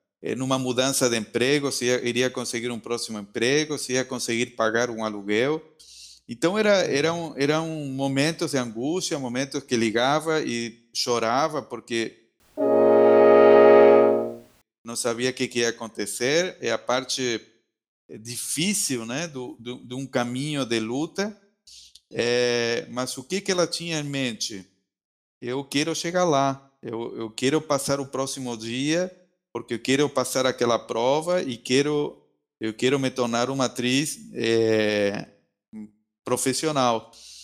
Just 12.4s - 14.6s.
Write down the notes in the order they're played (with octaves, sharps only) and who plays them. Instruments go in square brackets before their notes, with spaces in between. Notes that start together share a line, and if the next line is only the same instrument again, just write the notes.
[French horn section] A#2 C#4 G#4 D#5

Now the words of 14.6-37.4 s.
não sabia o que, que ia acontecer. É a parte difícil, né, do, de um caminho de luta É, mas o que, que ela tinha em mente? Eu quero chegar lá, eu, eu quero passar o próximo dia, porque eu quero passar aquela prova e quero, eu quero me tornar uma atriz é, profissional.